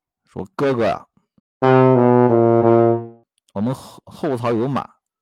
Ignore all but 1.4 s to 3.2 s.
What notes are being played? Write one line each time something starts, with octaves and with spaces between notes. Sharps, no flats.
C3
B2
A#2
A#2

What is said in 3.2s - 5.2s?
我们后后槽有马